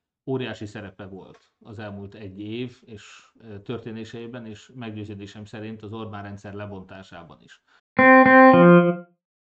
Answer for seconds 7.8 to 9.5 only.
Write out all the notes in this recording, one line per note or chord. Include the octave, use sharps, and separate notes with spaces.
C4
C4
F3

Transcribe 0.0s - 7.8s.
óriási szerepe volt az elmúlt egy év és történéseiben, és meggyőződésem szerint az Orbán rendszer lebontásában is.